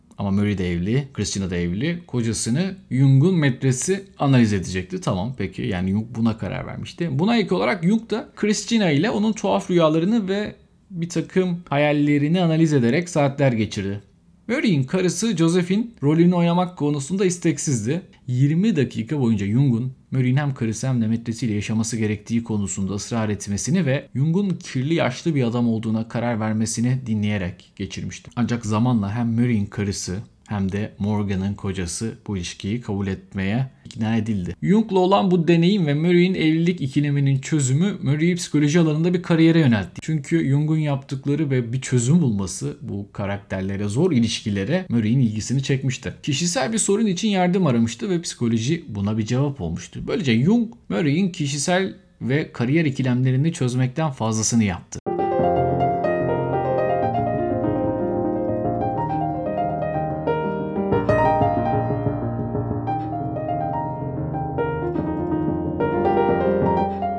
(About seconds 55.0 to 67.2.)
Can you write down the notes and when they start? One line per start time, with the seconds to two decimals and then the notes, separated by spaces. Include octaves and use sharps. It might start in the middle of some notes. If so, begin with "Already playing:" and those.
55.06 F3 G4
55.19 G4
55.23 F3
55.31 C5
55.39 F2 F5
55.56 F1 F5
55.71 F1
55.80 F5
55.89 F1
56.04 F3 D#5
56.20 F1
56.29 A#4
56.37 F1
56.53 F1 G4
56.65 C5
56.70 F3
56.78 D#5
56.85 F3 F5
57.02 A#2 G5
57.14 F5
57.18 A#1
57.26 D#5
57.34 A#1 F4
57.50 A#2 C4
57.63 D#4
57.67 A#1
57.76 C4
57.84 A#1 D#4
57.99 G3 F4
58.11 C4
58.16 A#2
58.24 D#4
58.32 G3 C5
58.48 A#2 D#5
58.65 A#1 F5
58.81 A#1 G5
58.97 D#2 A#5
59.09 G5
59.13 D#3
59.21 F5
59.30 D#2 C5
59.46 G3 D#5
59.57 F5
59.62 D#2
59.70 F5
59.79 D#2 D#5
59.94 D#2 G5
60.10 D#2
60.27 D#2 A#4
60.44 G3
60.60 D#3
60.76 G3
60.92 A#1 A#4
61.09 A#1 D#5
61.18 A#5
61.24 A#1 G5
61.41 A#1 F5
61.57 A#2
61.65 G5
61.73 A#1
61.90 A#1
62.06 A#1
62.22 A#2
62.39 A#1
62.55 A#1
62.71 A#1
62.87 D#3 G5
63.03 D#2
63.12 F5
63.20 F1
63.36 F1 D#5
63.48 F5
63.52 D#2
63.61 G5
63.69 F1 A#5
63.85 F1
64.01 F1
64.17 D#2
64.34 D#2 G5
64.49 F1
64.58 A#4
64.66 D#2
64.82 D#3 F4
64.95 D#4
64.99 F2
65.06 D#4
65.15 G1 F4
65.31 D#3 D#4
65.48 F2
65.64 G1
65.80 G1 A#4
65.92 F4
65.97 G3
66.05 G4
66.12 G3 A#4
66.29 F2 A#4
66.40 C5
66.46 G3
66.62 F2 A#5
66.77 G3 G5
67.02 F5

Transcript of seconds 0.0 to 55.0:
ama Murray de evli, Christina da evli. Kocasını Jung'un metresi analiz edecekti. Tamam peki yani Jung buna karar vermişti. Buna ek olarak Jung da Christina ile onun tuhaf rüyalarını ve bir takım hayallerini analiz ederek saatler geçirdi. Murray'in karısı Josephine rolünü oynamak konusunda isteksizdi. 20 dakika boyunca Jung'un Murray'in hem karısı hem de metresiyle yaşaması gerektiği konusunda ısrar etmesini ve Jung'un kirli yaşlı bir adam olduğuna karar vermesini dinleyerek geçirmişti. Ancak zamanla hem Murray'in karısı hem de Morgan'ın kocası bu ilişkiyi kabul etmeye ikna edildi. Jung'la olan bu deneyim ve Murray'in evlilik ikileminin çözümü Murray'i psikoloji alanında bir kariyere yöneltti. Çünkü Jung'un yaptıkları ve bir çözüm bulması bu karakterlere zor ilişkilere Murray'in ilgisini çekmişti. Kişisel bir sorun için yardım aramıştı ve psikoloji buna bir cevap olmuştu. Böylece Jung Murray'in kişisel ve kariyer ikilemlerini çözmekten fazlasını yaptı.